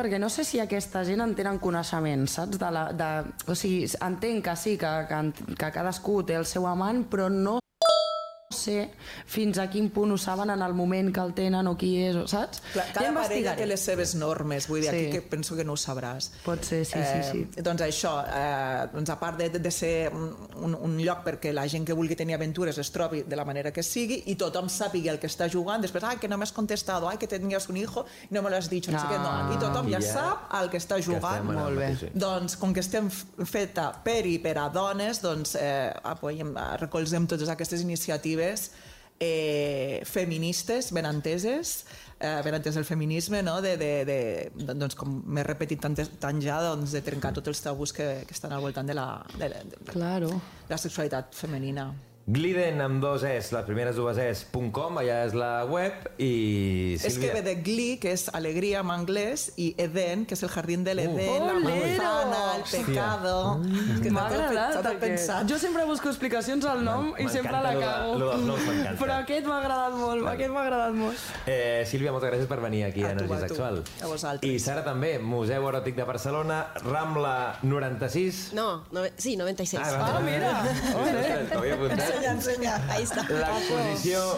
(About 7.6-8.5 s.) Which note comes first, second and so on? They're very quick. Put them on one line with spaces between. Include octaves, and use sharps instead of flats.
E5 E6 D#5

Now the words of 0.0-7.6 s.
perquè no sé si aquesta gent en tenen coneixement, saps? De la, de, o sigui, entenc que sí, que, que, que cadascú té el seu amant, però no